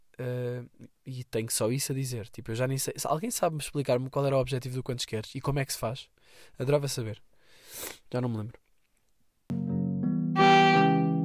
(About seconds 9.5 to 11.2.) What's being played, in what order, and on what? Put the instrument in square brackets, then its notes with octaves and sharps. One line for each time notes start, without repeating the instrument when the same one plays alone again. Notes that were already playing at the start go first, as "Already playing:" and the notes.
Already playing: [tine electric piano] F#2 C#3 F#3 A#3
F#2 C#3 F#3 A#3
E3 G3 B3
[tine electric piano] E3 G3 B3 [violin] G4
[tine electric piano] C#3 E3 G#3 C#4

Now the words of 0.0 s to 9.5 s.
Uh, e tenho só isso a dizer. Tipo, eu já nem sei. Alguém sabe-me explicar-me qual era o objetivo do quantos queres e como é que se faz? Adorava saber. Já não me lembro.